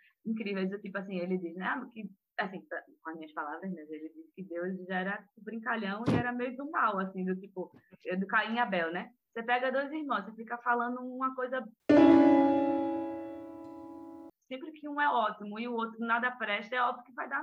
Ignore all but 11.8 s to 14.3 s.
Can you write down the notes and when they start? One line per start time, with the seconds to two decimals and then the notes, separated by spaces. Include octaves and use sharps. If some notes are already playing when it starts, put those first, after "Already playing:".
11.89 D4
11.97 C#4 E4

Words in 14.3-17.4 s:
sempre que um é ótimo e o outro nada presta, é óbvio que vai dar